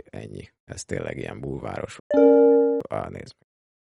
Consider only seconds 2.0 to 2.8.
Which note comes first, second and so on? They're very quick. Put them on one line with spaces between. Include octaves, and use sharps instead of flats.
D5 C#4 A#4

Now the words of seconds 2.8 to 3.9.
Ah, nézd